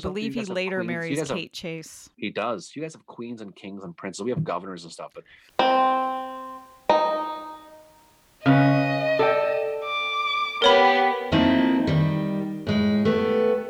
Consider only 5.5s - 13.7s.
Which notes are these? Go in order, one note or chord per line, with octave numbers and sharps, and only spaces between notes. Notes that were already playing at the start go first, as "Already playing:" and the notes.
C4
D#4
C#3 C#4 B4 D#5
A4 D5 G5
D6
B3 G4 A#4 C#5 B5
F3 A3 A#3 C4 D#4 E4
D#3 G3
A2 G#3
A3 B3 G4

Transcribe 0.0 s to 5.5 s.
there, believe he later queens, marries guys have- Kate Chase. he does. You guys have queens and kings and princes. We have governors and stuff, but